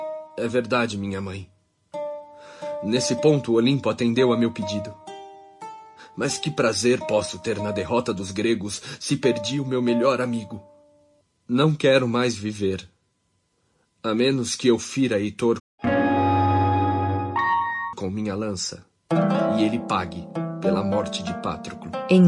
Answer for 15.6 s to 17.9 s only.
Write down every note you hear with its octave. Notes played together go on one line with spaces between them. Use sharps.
G2 A#2 C#4 G#5 D#6
A#5 C#6 A#6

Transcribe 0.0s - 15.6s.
É verdade, minha mãe. Nesse ponto, o Olimpo atendeu a meu pedido. Mas que prazer posso ter na derrota dos gregos se perdi o meu melhor amigo? Não quero mais viver. A menos que eu fira Heitor